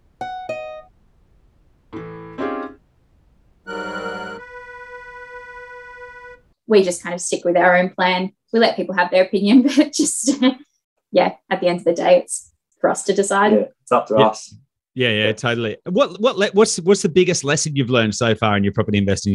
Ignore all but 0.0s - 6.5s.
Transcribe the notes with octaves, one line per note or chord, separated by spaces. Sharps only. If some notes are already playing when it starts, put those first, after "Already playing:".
F#5
D#5
A2 E3
C4 C#4 D#4 F4 G4 G#4
G#2 F#3 G3 A#4 F#6
B4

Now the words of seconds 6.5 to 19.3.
we just kind of stick with our own plan we let people have their opinion, but just yeah, at the end of the day, it's for us to decide. Yeah, it's up to yeah. us. Yeah, yeah, totally. What what what's what's the biggest lesson you've learned so far in your property investing